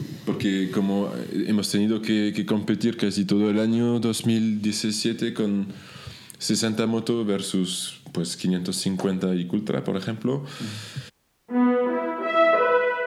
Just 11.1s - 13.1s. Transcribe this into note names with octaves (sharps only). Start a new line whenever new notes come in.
B3
E4
E5
B4